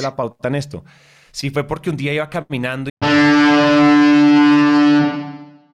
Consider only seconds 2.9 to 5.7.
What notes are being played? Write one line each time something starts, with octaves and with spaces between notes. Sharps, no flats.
D3 D4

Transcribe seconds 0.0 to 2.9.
la pauta en esto? Si fue porque un día iba caminando